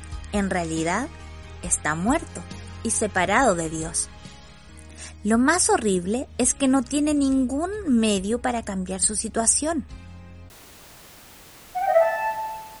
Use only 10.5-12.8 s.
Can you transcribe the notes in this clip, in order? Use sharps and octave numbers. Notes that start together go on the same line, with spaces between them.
F#5
G5
D#5
E5
A5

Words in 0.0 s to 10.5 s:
en realidad está muerto y separado de Dios. Lo más horrible es que no tiene ningún medio para cambiar su situación.